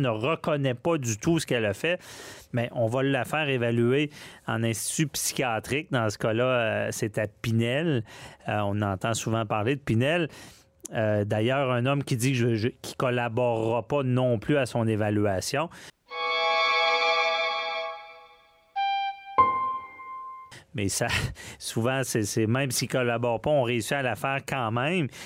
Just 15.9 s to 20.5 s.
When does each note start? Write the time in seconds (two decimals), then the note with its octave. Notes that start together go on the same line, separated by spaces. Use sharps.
16.12 B4 E5 G#5 C#6 D6
18.76 G5
19.38 C6